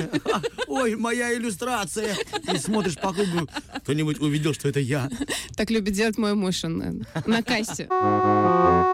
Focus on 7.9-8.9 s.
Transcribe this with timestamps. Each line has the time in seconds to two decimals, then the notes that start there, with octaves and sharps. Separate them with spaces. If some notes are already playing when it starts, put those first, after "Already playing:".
Already playing: F#4
8.02 G#2
8.23 G#2
8.44 F3
8.64 F2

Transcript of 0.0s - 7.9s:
«А, Ой, моя иллюстрация. И смотришь по кругу, кто-нибудь увидел, что это я. Так любит делать мой муж он, э, на кассе.